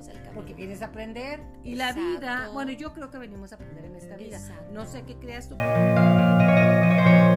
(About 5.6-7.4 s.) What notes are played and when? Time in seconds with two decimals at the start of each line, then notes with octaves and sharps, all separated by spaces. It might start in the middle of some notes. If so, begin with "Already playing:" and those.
Already playing: A#2 F4 C#5 D#5
5.75 F3
5.96 A#2 F5
6.18 A#2
6.39 A#2 D#5
6.48 C#5
6.57 A#2 D#5
6.83 F3 D#5
6.90 C#5
6.98 C5
7.05 A#2 C#5